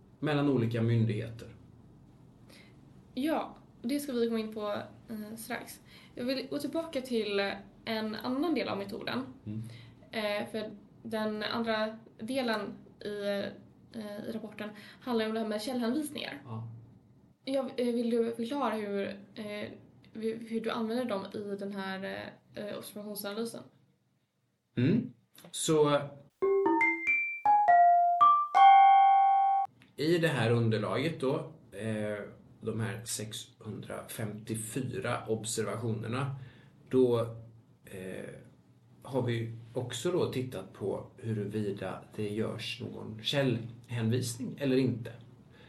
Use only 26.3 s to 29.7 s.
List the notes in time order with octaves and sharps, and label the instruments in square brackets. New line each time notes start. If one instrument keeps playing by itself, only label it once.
[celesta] G4
E4
C7
D7
G#5
F5
D6
[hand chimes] F#5 G5 C#6